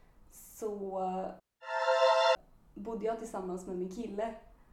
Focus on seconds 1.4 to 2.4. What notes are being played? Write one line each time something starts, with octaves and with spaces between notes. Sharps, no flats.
C5 E5 A5 A#5 F6 A6